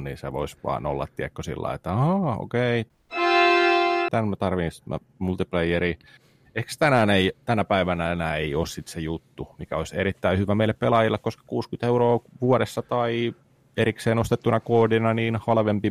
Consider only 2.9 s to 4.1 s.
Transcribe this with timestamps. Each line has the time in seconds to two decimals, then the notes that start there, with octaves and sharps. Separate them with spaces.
3.14 F4 G4 F5 E6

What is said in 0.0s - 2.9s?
niin se voisi vaan olla, tiekko sillä että okei, okay,